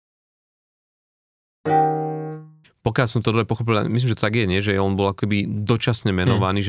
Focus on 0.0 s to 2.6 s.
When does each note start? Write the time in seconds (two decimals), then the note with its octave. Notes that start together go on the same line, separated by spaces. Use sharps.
1.65 D#3 C#4 F#4 G4